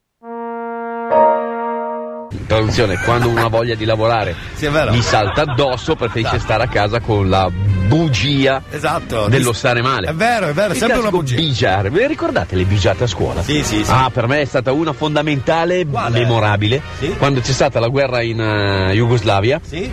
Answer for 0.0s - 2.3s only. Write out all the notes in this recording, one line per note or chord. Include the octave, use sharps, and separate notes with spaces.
A#3
C#5 D#5 A#5